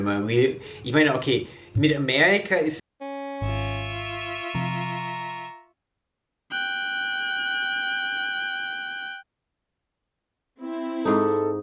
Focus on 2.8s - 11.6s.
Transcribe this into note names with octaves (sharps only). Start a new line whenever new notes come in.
C#4
G#1 F4 E5 C#6
C3 F3 A#5
G5 F#6
C4 E4
G#2 D#4 A4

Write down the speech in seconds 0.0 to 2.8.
man real, ich meine, okay, mit Amerika ist